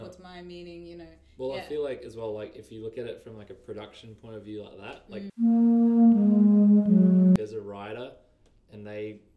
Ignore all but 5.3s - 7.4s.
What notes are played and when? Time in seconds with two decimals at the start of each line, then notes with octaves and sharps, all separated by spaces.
5.39 A#3
6.13 G#3
6.87 F#3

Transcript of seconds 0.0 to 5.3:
what's my meaning you know Well, I feel like as well, like if you look at it from like a production point of view like that, like Mm.